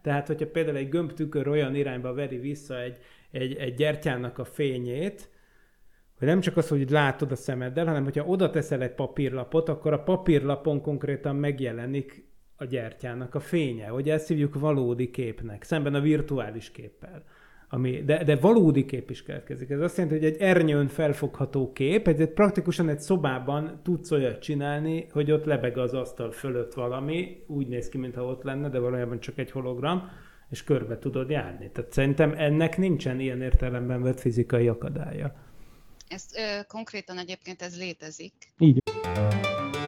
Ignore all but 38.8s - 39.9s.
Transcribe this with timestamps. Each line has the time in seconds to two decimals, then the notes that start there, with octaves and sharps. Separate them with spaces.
38.87 A4
39.04 F2
39.15 G#2
39.31 G3
39.44 D5
39.58 C#3
39.74 D3